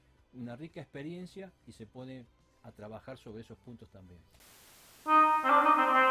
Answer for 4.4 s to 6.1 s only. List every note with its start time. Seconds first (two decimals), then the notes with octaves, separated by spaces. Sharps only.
5.08 D#4
5.44 C4
5.50 D4
5.65 D#4
5.78 C4
5.92 C4